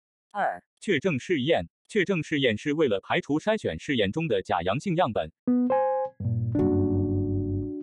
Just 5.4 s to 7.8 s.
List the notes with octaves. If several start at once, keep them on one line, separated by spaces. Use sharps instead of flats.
B3
C5 G#5
G2 A#2
F#1 G2 D4 F#4